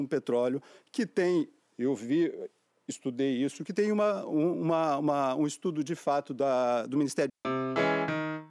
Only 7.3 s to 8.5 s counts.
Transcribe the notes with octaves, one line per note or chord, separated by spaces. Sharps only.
C3
E3 G#3 C#4
D#3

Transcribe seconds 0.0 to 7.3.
um petróleo que tem, eu vi, estudei isso, que tem uma, um- uma, uma- um estudo de fato da, do Ministério